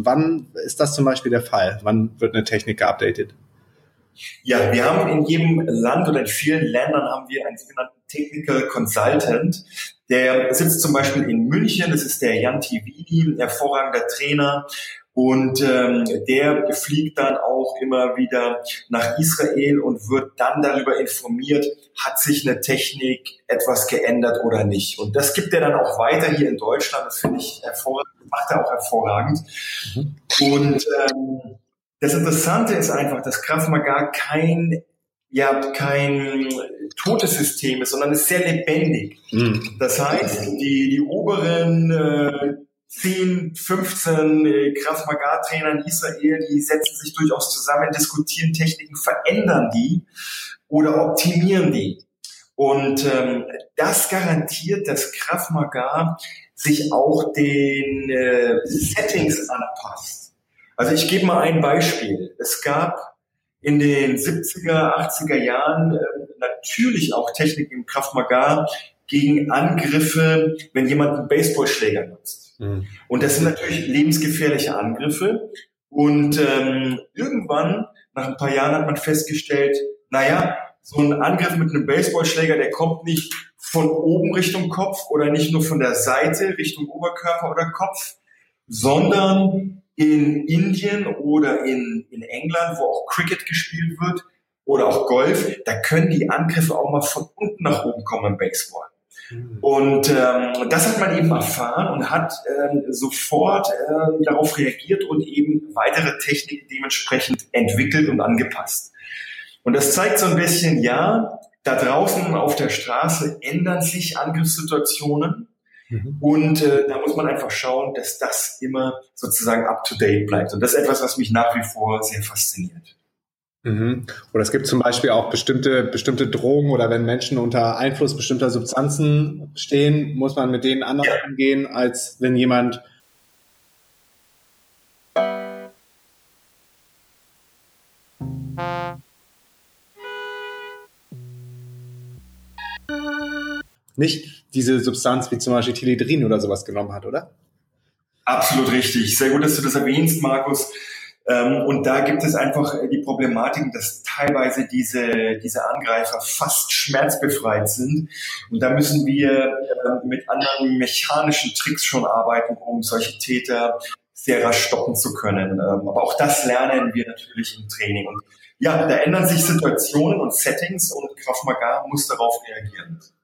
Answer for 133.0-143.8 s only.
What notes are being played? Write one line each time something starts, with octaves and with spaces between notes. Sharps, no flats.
G3 B3 E5
D#2 C3
F3
G#4 B4
B2
B1
G#5 A#5
A#1 D4 F#6
G1